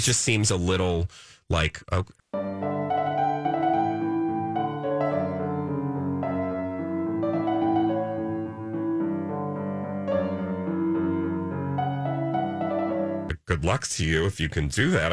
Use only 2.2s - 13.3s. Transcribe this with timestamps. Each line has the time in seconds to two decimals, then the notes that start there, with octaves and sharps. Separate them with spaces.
2.33 G2 D5
2.61 D3 E5
2.89 D3 F#5
2.97 E5
3.06 F#5
3.18 D3 G5
3.45 E3 F#5
3.54 E5
3.63 F#5
3.73 A2 G5
4.01 E3
4.28 A2
4.56 D3 F#5
4.83 D3 C#5
5.01 E5
5.11 F#2 D5
5.39 D3
5.67 C#3
5.95 F#2
6.23 F#2 E5
6.51 F#2
6.79 E3
7.06 A2
7.23 D5
7.33 E3 E5
7.47 F#5
7.61 A2 G5
7.76 F#5
7.89 E3 C#5
8.18 A2
8.46 A2
8.73 E3
9.00 G2
9.29 D3
9.56 G2
9.84 G2
10.08 C#5
10.11 F#2 D5
10.39 F#2
10.67 E3
10.95 F#2
11.23 F#2
11.51 C#3
11.78 C#3 F#5
12.05 E3 E5
12.33 G2 F#5
12.61 E3 E5
12.70 D5
12.79 E5
12.89 G2 C#5